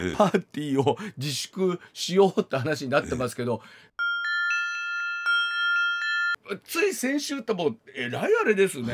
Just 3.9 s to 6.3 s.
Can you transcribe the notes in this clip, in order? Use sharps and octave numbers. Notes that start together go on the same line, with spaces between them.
F6
A6
E7
E7
A6
F6
A6
E7
A6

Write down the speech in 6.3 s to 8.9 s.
つい先週ってもうえらいあれですね。